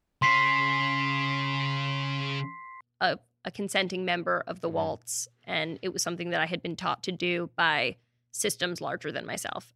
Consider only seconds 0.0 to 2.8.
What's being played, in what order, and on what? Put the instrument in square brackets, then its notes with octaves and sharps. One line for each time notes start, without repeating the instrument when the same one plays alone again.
[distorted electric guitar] C#3 C#4 [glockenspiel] C6 B6 C7